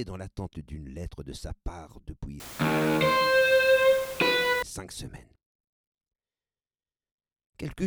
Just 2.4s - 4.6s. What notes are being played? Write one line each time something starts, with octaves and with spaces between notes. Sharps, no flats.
D#2
C5
B4